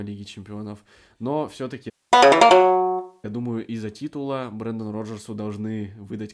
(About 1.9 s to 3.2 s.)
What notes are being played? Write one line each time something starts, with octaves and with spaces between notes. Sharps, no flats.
B3
C#3
E3
A#3
F#3